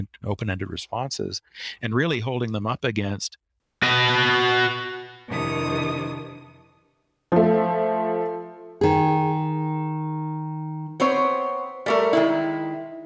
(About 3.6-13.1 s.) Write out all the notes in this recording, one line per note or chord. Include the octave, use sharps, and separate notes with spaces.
F#4 D#5
F2 C3 D#3 E3 D4 D#6
F3 A3
D#3 G#4
B3 C4 C5 C#5
G3 A3 A#4
D#3 G#3 E4